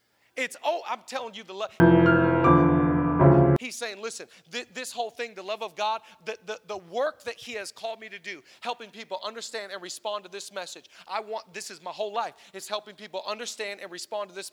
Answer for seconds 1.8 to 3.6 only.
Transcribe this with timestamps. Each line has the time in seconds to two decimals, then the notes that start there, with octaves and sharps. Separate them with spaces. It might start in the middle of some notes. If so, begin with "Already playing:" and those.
Already playing: F1 F2 E3 G6
2.06 F6
2.44 E2 D3 F3 D6
3.19 D2 C#3 F3